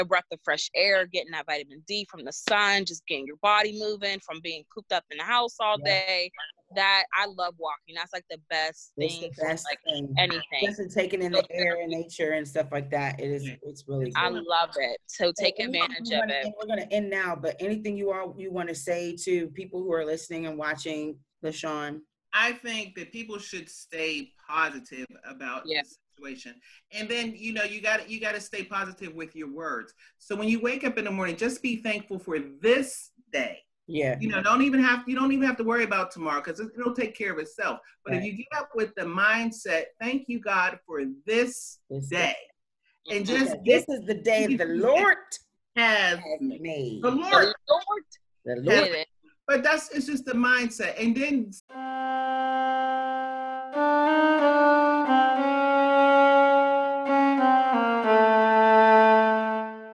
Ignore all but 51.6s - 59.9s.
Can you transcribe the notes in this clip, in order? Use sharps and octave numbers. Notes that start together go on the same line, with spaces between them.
C4
D4
D#4
D4
C4
C#4
C#4
C4
A#3
A3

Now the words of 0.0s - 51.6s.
a breath of fresh air, getting that vitamin D from the sun, just getting your body moving from being cooped up in the house all Yeah. day. That I love walking. That's like the best it's the thing best like thing anything. just in taking in the air and nature and stuff like that it is it's really I love it. So take So advantage of it. We're gonna end now, but anything you all you want to say to people who are listening and watching, LaShawn? I think that people should stay positive about Yeah. The situation. And then, you know, you got you got to stay positive with your words. So when you wake up in the morning, just be thankful for this day. Yeah, You know, don't even have you don't even have to worry about tomorrow because it'll take care of itself. But if you get up with the mindset, thank you God for this This day, and Mhm. just this get is the day the Lord has has made. the The Lord. Lord The Lord, it. But that's it's just the mindset, and then